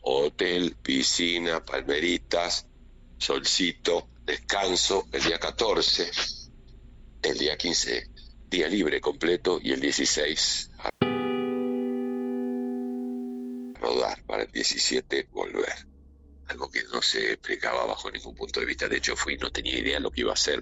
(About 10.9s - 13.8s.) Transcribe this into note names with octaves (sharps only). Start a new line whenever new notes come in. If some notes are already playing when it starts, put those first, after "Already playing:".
B3 G4 G#4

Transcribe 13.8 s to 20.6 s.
rodar, para el 17 volver algo que no se explicaba bajo ningún punto de vista. De hecho, fui, no tenía idea de lo que iba a hacer.